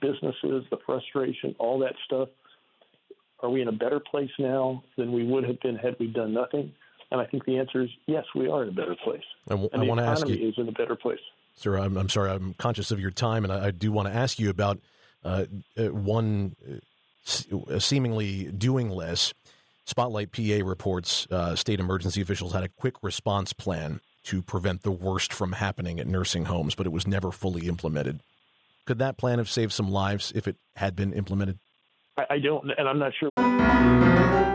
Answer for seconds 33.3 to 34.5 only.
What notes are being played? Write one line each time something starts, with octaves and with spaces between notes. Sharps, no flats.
G3 B3 B4
C2
B3 B4
B2
C2 F3 F4
F#3 F#4
G3
G3 G4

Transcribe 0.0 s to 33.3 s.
businesses, the frustration, all that stuff. Are we in a better place now than we would have been had we done nothing? And I think the answer is yes, we are in a better place. I, w- and I want to ask you, is in a better place. Sir, I'm, I'm sorry, I'm conscious of your time, and I, I do want to ask you about uh, uh one uh, seemingly doing less Spotlight PA reports uh, state emergency officials had a quick response plan to prevent the worst from happening at nursing homes, but it was never fully implemented. Could that plan have saved some lives if it had been implemented? I I don't, and I'm not sure